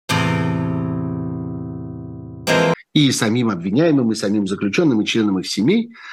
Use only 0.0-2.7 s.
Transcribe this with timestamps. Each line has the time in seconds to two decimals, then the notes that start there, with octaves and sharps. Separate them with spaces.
0.09 E2 A2 C3
2.47 E3 F3 G#3 A#3 C4